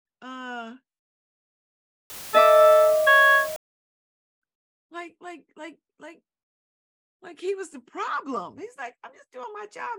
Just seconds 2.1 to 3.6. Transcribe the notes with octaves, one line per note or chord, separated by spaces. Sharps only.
A4 D#5 E5 D6
C#5